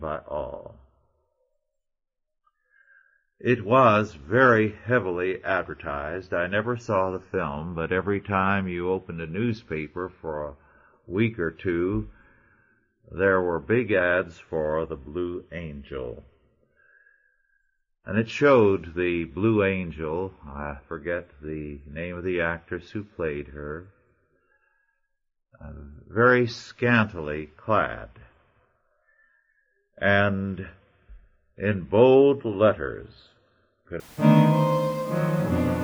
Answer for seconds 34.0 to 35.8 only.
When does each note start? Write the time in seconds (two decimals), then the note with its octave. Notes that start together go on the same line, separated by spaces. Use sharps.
34.19 D3 D#3 A3 B3 D4 A#4
34.51 C5
35.08 D#3 F3 F#3
35.45 F2 B2 D4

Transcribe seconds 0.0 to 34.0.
by all. It was very heavily advertised. I never saw the film, but every time you opened a newspaper for a week or two, there were big ads for the Blue Angel. And it showed the Blue Angel, I forget the name of the actress who played her, very scantily clad. And in bold letters, could